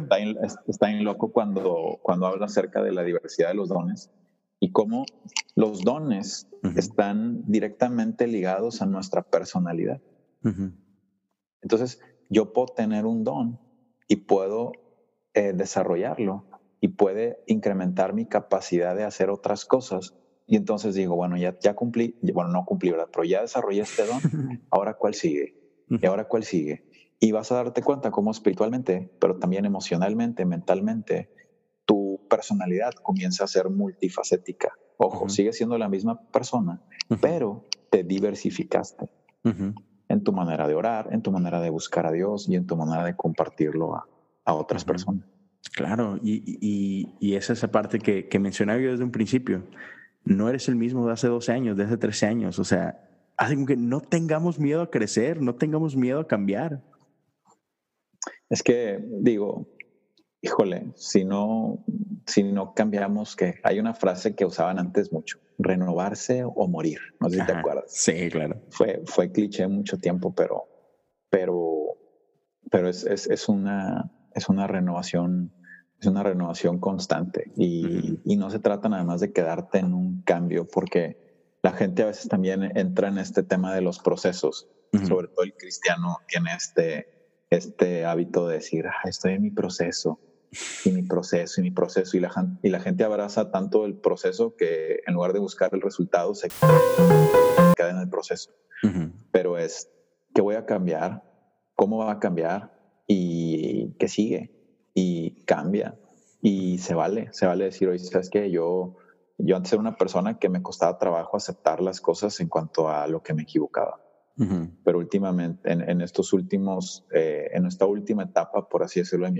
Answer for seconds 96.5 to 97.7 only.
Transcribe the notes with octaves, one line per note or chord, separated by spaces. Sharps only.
D#3 C5
B4
C5
F3 B4
D#3 G#4
B4
F3 C5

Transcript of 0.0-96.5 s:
Está en, está en loco cuando, cuando habla acerca de la diversidad de los dones y cómo los dones están directamente ligados a nuestra personalidad. Entonces, yo puedo tener un don y puedo eh, desarrollarlo y puede incrementar mi capacidad de hacer otras cosas. Y entonces digo, bueno, ya, ya cumplí, bueno, no cumplí, ¿verdad? Pero ya desarrollé este don, ahora cuál sigue? ¿Y ahora cuál sigue? Y vas a darte cuenta cómo espiritualmente, pero también emocionalmente, mentalmente, tu personalidad comienza a ser multifacética. Ojo, sigue siendo la misma persona, pero te diversificaste en tu manera de orar, en tu manera de buscar a Dios y en tu manera de compartirlo a, a otras personas. Claro, y, y, y, esa es esa parte que, que mencionaba yo desde un principio. No eres el mismo de hace 12 años, de hace 13 años. O sea, hace que no tengamos miedo a crecer, no tengamos miedo a cambiar. Es que, digo, híjole, si no, si no cambiamos, que hay una frase que usaban antes mucho, renovarse o morir. No sé si te acuerdas. Sí, claro. Fue, fue cliché mucho tiempo, pero, pero, pero es, es, es una, es una renovación, es una renovación constante y, y, no se trata nada más de quedarte en un cambio, porque la gente a veces también entra en este tema de los procesos, sobre todo el cristiano tiene este este hábito de decir, estoy en mi proceso, y mi proceso, y mi proceso, y la, y la gente abraza tanto el proceso que en lugar de buscar el resultado se